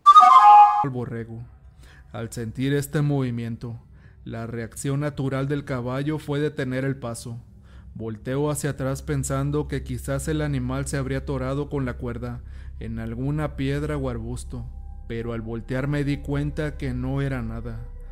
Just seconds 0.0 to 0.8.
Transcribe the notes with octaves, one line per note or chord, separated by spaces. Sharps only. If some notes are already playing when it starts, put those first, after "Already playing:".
D6
D#6
F#5
C6
G#5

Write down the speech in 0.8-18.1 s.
al borrego. Al sentir este movimiento, la reacción natural del caballo fue detener el paso. Volteo hacia atrás pensando que quizás el animal se habría atorado con la cuerda en alguna piedra o arbusto, pero al voltear me di cuenta que no era nada.